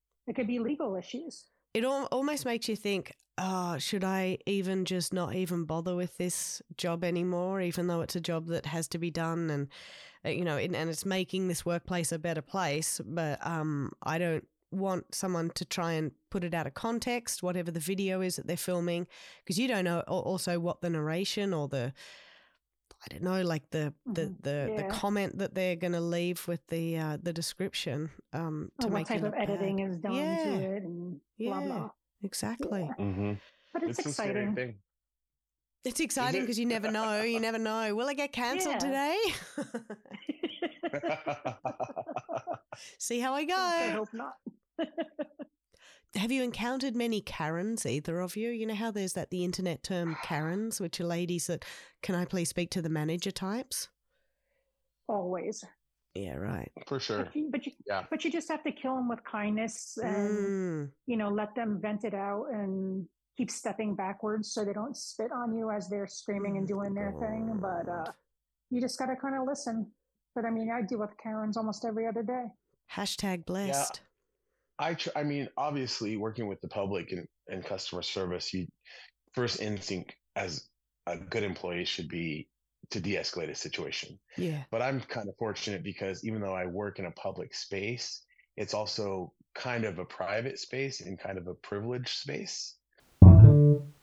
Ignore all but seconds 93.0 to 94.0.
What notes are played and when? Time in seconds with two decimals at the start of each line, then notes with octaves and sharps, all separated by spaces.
93.22 F#2
93.27 E3
93.33 A#2
93.38 A2
93.44 D3